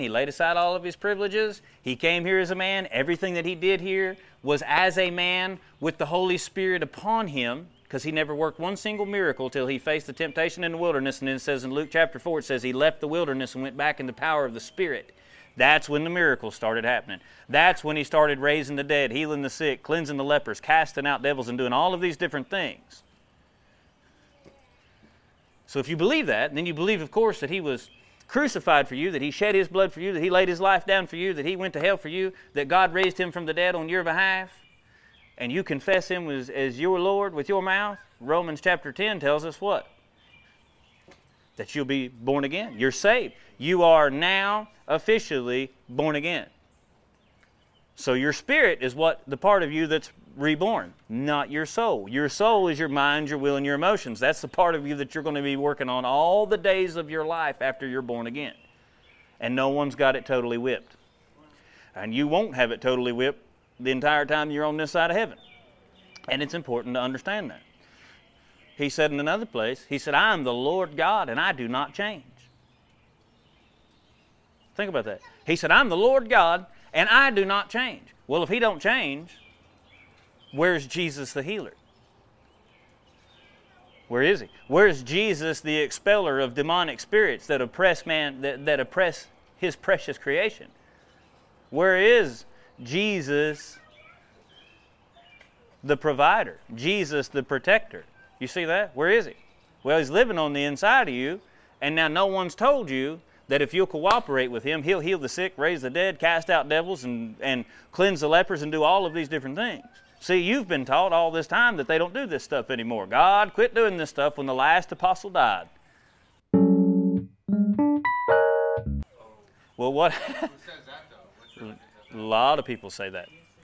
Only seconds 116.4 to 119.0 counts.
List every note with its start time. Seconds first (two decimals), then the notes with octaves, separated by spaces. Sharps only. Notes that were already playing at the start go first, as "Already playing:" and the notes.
116.54 F#3 G3 C#4 A4
117.49 G3 G#3
117.79 D4
118.05 B5 B6
118.28 A#4 C#5 D#5 G#5 F#6
118.86 C#2